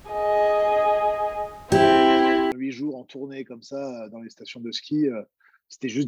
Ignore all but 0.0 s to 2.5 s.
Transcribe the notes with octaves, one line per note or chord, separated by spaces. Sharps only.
G#4 D#5
C4 E4 G4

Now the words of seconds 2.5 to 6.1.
huit jours en tournée comme ça dans les stations de ski, c'était juste